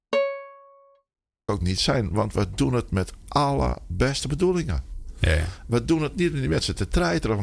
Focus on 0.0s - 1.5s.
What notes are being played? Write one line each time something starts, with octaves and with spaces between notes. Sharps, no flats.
C#5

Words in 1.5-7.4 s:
ook niet zijn, want we doen het met alle beste bedoelingen. Ja, ja. We doen het niet om die mensen te treiteren of